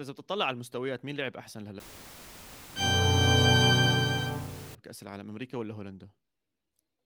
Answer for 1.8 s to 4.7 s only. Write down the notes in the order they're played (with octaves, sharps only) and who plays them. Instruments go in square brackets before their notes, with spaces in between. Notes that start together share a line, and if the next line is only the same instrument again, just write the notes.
[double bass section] F#2 B2 D3 [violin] G5 G6